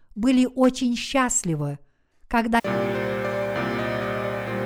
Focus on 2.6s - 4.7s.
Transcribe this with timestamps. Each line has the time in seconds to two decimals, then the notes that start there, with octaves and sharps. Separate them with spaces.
2.64 C2 A#2 G3 D5
2.95 C5
3.25 D5
3.55 C2 A#2 G3 D5
3.79 D#5
4.02 D#5
4.24 D5
4.47 A#2 G3 C5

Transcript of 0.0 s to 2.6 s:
были очень счастливы. Когда